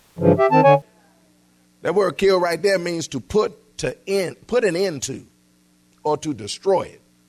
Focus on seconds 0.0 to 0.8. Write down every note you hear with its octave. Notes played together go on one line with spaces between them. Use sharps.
G2 C#3 E3 F3
G4 E5
D#3 C4 A5
D3 C#5 G#5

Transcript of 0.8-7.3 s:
That word kill right there means to put to end, put an end to, or to destroy it.